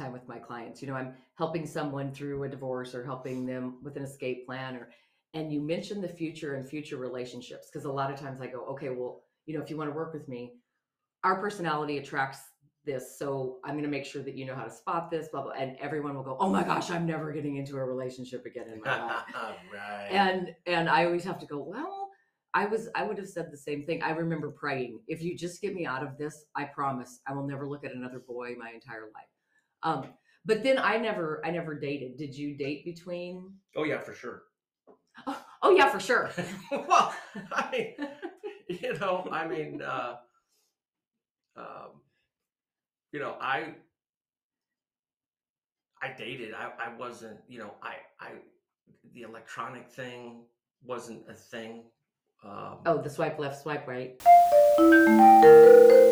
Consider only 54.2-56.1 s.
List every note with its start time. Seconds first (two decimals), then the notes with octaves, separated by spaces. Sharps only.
54.26 F5
54.52 D5
54.78 E4
54.92 G6
55.07 A3
55.19 G5
55.43 A#4
55.63 B4
55.90 C5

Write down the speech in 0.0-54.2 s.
time with my clients. You know, I'm helping someone through a divorce or helping them with an escape plan or, and you mentioned the future and future relationships. Cause a lot of times I go, okay, well, you know, if you want to work with me, our personality attracts this. So I'm going to make sure that you know how to spot this, blah, blah. And everyone will go, oh my gosh, I'm never getting into a relationship again in my life right. and and i always have to go well i was i would have said the same thing i remember praying if you just get me out of this i promise i will never look at another boy my entire life um but then i never i never dated did you date between oh yeah, for sure. oh, oh yeah for sure well, I mean, you know, I mean, uh, um, you know, I, I dated. I, I wasn't, you know, I, I, the electronic thing wasn't a thing. Um, oh the swipe left swipe right